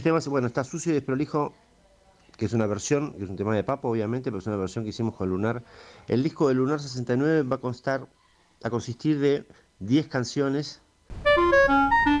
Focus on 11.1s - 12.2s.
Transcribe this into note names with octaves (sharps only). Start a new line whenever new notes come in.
D5
F4
C#5
C#4
A#5
D4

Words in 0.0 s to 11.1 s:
temas, bueno, está Sucio y Desprolijo, que es una versión, que es un tema de Papo, obviamente, pero es una versión que hicimos con Lunar. El disco de Lunar 69 va a constar, a consistir de 10 canciones,